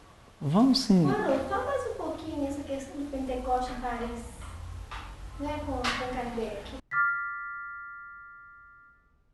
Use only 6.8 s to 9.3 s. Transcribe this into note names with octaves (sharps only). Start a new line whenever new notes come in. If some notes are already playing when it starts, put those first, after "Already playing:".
D6 F6 A6 B6